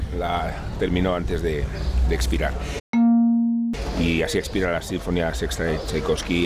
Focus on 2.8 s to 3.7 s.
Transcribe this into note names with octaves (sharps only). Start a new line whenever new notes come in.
A#3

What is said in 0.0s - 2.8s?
la terminó antes de, expirar.